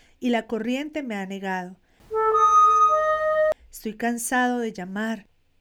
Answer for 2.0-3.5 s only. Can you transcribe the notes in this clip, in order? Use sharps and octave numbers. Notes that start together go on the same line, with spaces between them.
A4
D#6
D#5